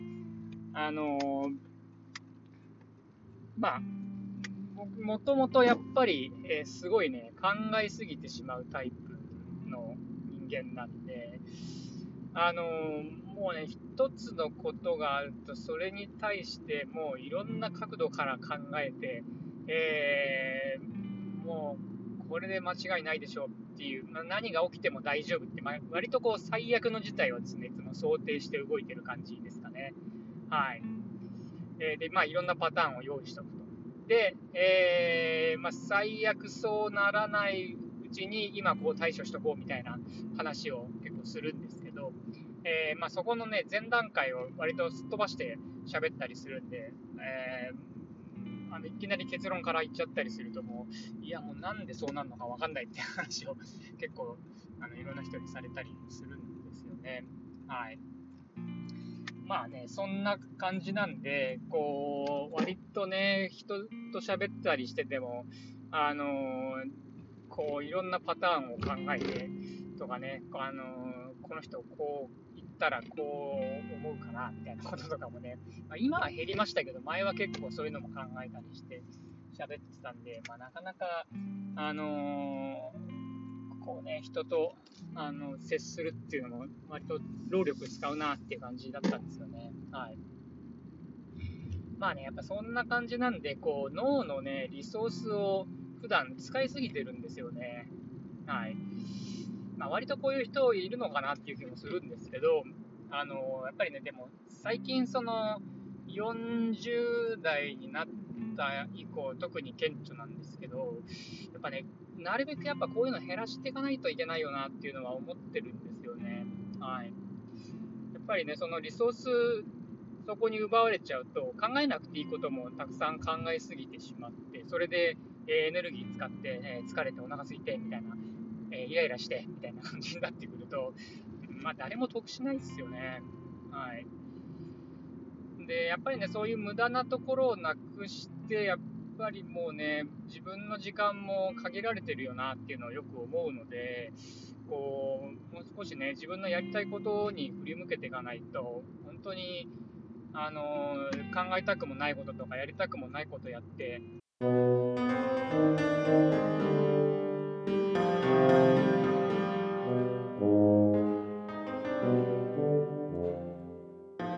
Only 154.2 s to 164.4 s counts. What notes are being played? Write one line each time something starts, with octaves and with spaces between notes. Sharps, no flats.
B2 B3
B3
C4
C4
C4
D#3 D4
D4
D#3 C4
G#3
D3 G3
G3
F3
C3 D#3
F3
G3
F3
G3
B2
G#2
G#3
D#4
C4
D4
B2 G3
D3
F2
F3